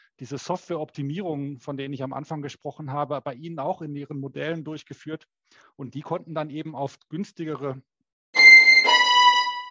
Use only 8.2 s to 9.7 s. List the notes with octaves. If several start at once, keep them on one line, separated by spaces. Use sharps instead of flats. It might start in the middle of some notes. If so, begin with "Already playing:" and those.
C7
B5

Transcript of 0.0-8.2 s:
diese Softwareoptimierungen, von denen ich am Anfang gesprochen habe, bei ihnen auch in ihren Modellen durchgeführt. Und die konnten dann eben auf günstigere